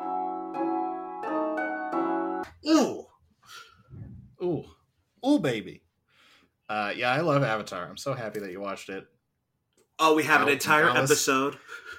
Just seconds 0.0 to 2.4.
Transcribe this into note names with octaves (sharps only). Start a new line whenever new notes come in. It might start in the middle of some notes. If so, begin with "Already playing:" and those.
Already playing: F#3 C#4 E4 E5
F#3 C#4 E4 G#5
A3 D#4 A5
F#5
F#3 C#4 E4 E5